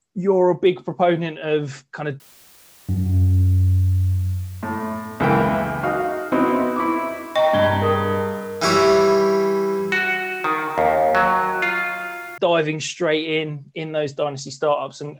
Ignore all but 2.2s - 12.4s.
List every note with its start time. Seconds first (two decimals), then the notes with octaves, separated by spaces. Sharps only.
2.89 F#2
4.63 A2
5.20 C#2 F#2 E3 A#3 E5 G5
5.83 D#4 F#4 F5
6.32 B3 C4 D#4 E4 F#4
6.76 E4 C#6 D6
7.36 D#5 G5 A#5 C#6
7.53 G2 D4 G#6 G7
7.80 G#4 A#4 D#6
8.62 E3 G3 E4 C#5
9.92 F#4
10.44 D#3
10.78 D#2
11.15 F#3
11.62 F4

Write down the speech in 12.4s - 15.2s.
diving straight in in those dynasty startups and,